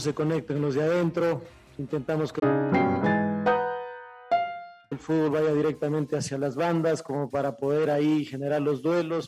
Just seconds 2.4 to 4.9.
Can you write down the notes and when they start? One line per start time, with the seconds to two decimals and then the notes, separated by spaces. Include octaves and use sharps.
2.42 C#3 D4 D#4 G#4
2.71 F#1 G2 B2 C#4 G5 C7
3.01 G#2 E3 G#5 A6
3.46 B4 F#5 A#5 D#6 G6
4.31 F5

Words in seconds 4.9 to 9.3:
el fútbol vaya directamente hacia las bandas como para poder ahí generar los duelos,